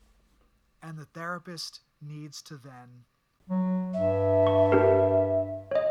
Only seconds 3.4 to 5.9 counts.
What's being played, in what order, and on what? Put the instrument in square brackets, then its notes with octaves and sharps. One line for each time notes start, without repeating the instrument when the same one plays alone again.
[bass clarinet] F#3
[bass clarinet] G2 [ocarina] E5
[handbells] C#6
D4 G4 A#4
C#5 D#5